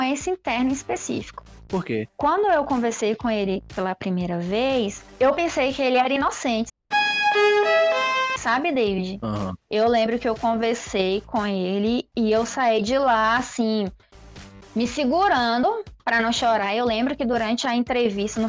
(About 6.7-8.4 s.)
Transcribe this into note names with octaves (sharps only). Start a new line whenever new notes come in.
G#5
G#4
E5
C5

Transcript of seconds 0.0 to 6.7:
esse interno específico. Por quê? Quando eu conversei com ele pela primeira vez, eu pensei que ele era inocente,